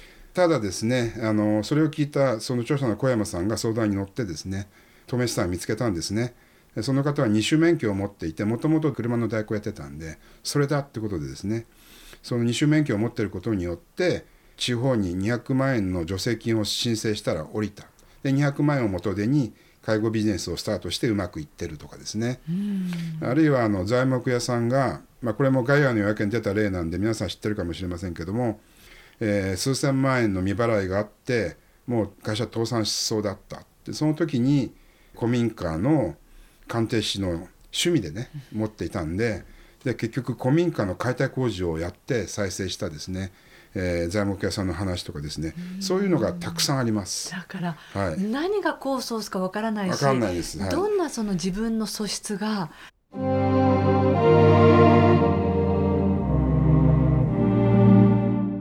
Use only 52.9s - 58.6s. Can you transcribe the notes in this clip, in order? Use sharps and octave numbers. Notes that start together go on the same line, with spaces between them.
G2 D3 G3 C4
G2 D#3 A#3 F4 A#4
F2 D3 G3 A#3
C2 C3 D#3
A#1 A#2 G3 D4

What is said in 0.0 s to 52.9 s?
ただですねあのそれを聞いたその著者の小山さんが相談に乗ってですね透明資産を見つけたんですねその方は二種免許を持っていてもともと車の代行やってたんでそれだってことでですね。その二種免許を持っていることによって地方に200万円の助成金を申請したら降りた。で200万円を元手に介護ビジネスをスタートしてうまくいってるとかですね。あるいはあの材木屋さんが、まあ、これもガイアの予約に出た例なんで皆さん知ってるかもしれませんけどもえー、数千万円の未払いがあってもう会社倒産しそうだった。でその時に古民家の鑑定士の趣味でね持っていたんでで結局古民家の解体工事をやって再生したですね、えー、材木屋さんの話とかですねそういうのがたくさんあります。だから、はい、何が功を奏すかわからないしかんないです、はい、どんなその自分の素質が